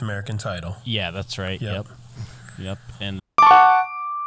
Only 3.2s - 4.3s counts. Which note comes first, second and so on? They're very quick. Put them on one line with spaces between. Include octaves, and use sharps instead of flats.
D6 A5 C#6 F#5